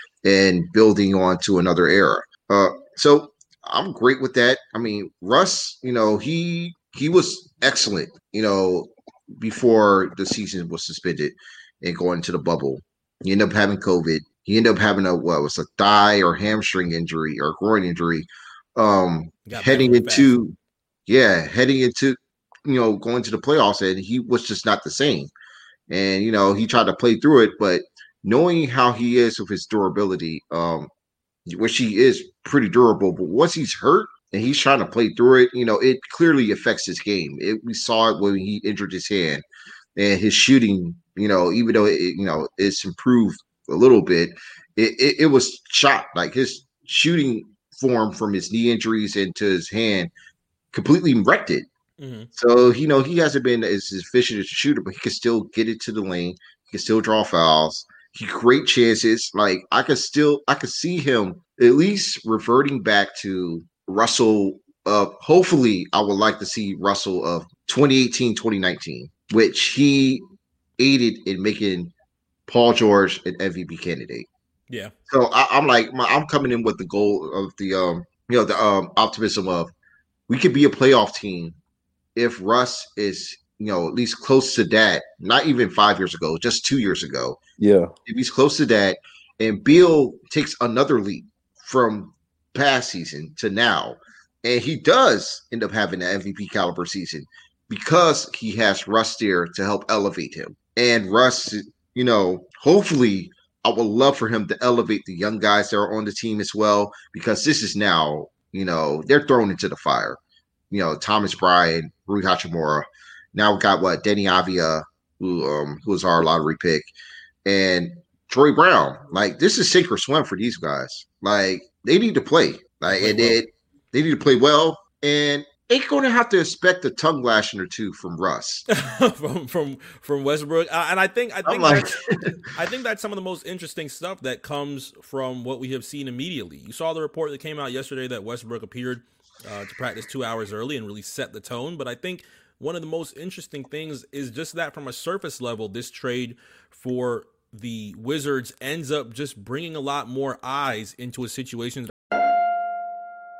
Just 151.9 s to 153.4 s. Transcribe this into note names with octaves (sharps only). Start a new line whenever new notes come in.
F5